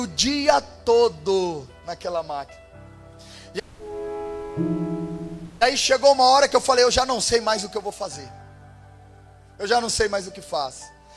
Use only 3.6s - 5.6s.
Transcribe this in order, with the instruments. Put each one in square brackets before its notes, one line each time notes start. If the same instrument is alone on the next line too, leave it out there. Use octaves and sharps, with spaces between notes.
[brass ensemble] C#4 E4 G#4
[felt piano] E3 F3 D#4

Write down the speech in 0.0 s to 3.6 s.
o dia todo naquela máquina. E